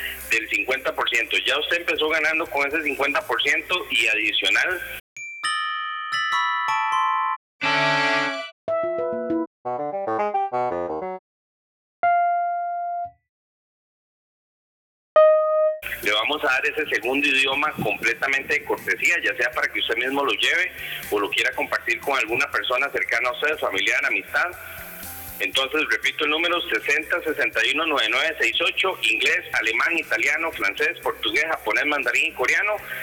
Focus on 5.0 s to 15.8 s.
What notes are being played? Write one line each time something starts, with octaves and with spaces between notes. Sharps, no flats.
D7
D#6 E6 A6 A#6 F#7 G7
E6 A6 B6 F#7
B5 C#6 E6 B6
A5 C#6 D7
C6
C#4 D4 A4 E5 D6 F#6
E5
F4
B4
A#3
E4
B2
D3
G3
A2
G#3
G4
B2
F2
D#2
F#3
F5
D#5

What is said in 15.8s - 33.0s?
le vamos a dar ese segundo idioma completamente cortesía, ya sea para que usted mismo lo lleve o lo quiera compartir con alguna persona cercana a usted, familiar, amistad entonces, repito el número 60 61 68 inglés, alemán, italiano, francés, portugués, japonés, mandarín coreano.